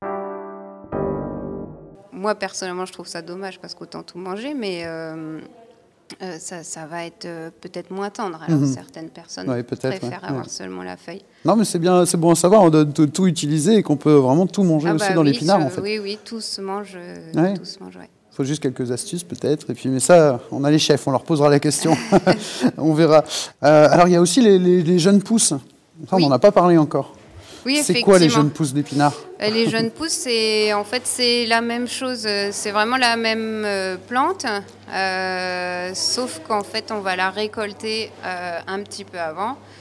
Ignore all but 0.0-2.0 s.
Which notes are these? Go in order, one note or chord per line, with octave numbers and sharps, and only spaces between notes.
G3 D4 E4 F#4 G4
G1 D#2 G3 C#4 D#5